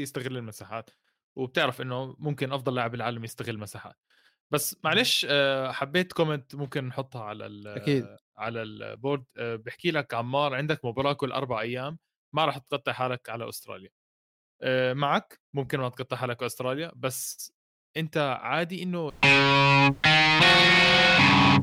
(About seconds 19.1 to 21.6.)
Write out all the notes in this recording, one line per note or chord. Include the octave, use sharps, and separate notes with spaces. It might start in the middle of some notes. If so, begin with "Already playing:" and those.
C#3
D#3
F3 F#4
G2 C#3